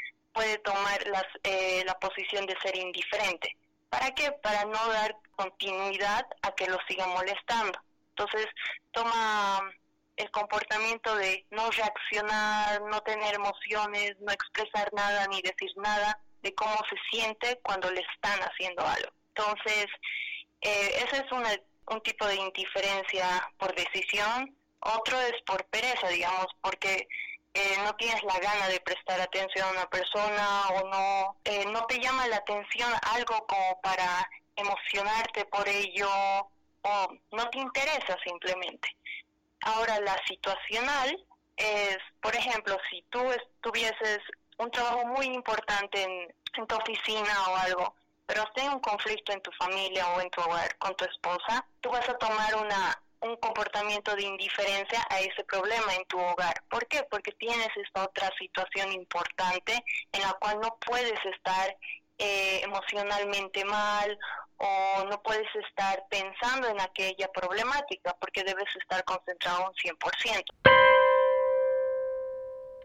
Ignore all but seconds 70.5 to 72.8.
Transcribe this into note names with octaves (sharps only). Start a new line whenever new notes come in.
C5 D5 B5 C6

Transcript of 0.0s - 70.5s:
puede tomar las, eh, la posición de ser indiferente. ¿Para qué? Para no dar continuidad a que lo sigan molestando. Entonces, toma el comportamiento de no reaccionar, no tener emociones, no expresar nada ni decir nada de cómo se siente cuando le están haciendo algo. Entonces, eh, ese es un tipo de indiferencia por decisión. Otro es por pereza, digamos, porque eh, no tienes la gana de prestar atención a una persona o no, eh, no te llama la atención algo como para emocionarte por ello o no te interesa simplemente. Ahora, la situacional es, por ejemplo, si tú tuvieses un trabajo muy importante en tu oficina o algo, pero si hay un conflicto en tu familia o en tu hogar con tu esposa, tú vas a tomar una un comportamiento de indiferencia a ese problema en tu hogar. ¿Por qué? Porque tienes esta otra situación importante en la cual no puedes estar eh, emocionalmente mal o no puedes estar pensando en aquella problemática porque debes estar concentrado un 100%.